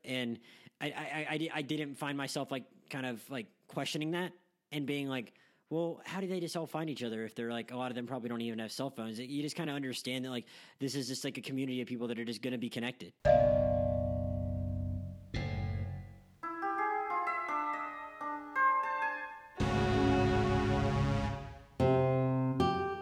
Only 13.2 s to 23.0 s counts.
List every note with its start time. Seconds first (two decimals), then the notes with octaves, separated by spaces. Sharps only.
13.25 F#1 B1 D5 D#5 F5
15.34 F#1 A2
16.43 E4
16.62 G4
16.78 G#4
17.10 F4
17.27 E5
17.48 D4
17.73 D#5
18.21 D4
18.55 C5
18.83 A5
19.02 G#5
19.60 D1 G#1 C#2 C#3 F#4
21.80 C3
22.60 G4